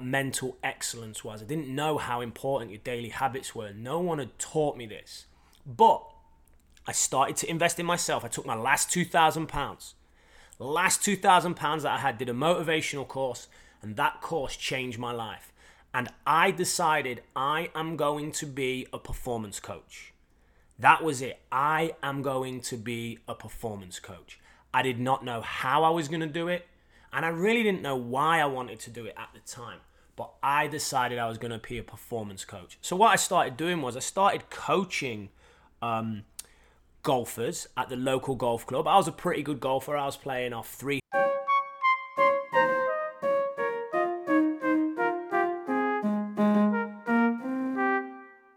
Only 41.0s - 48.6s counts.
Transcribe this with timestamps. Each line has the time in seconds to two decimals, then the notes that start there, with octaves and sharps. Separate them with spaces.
41.13 C#5 G5
41.48 C#6
41.83 C6
42.18 C#5 C6
42.53 C5 A#5
42.88 D#5
43.23 C#5
43.58 A#4 C#5
43.93 F4 D#5
44.28 D#4 C#5
44.62 D#4 C5
44.97 F4 A#4
45.32 F4 G4
45.67 C4 G#4
46.03 G#3
46.38 G#3
46.73 A#4
47.07 A#3 A#4
47.42 C4
47.77 G4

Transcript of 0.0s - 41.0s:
mental excellence was. I didn't know how important your daily habits were. No one had taught me this. But I started to invest in myself. I took my last £2,000, last £2,000 that I had, did a motivational course, and that course changed my life. And I decided I am going to be a performance coach. That was it. I am going to be a performance coach. I did not know how I was going to do it, and I really didn't know why I wanted to do it at the time. But I decided I was going to be a performance coach. So what I started doing was I started coaching um, golfers at the local golf club. I was a pretty good golfer. I was playing off three